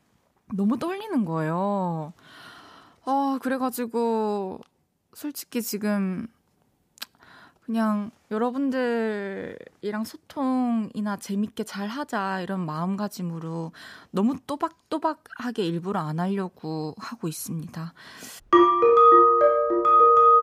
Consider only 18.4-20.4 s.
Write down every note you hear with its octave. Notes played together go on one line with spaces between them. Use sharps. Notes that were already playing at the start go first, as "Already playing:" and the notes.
F4 D6
A#4
D#6
F4
D5
F4
D#6
A#4
D#6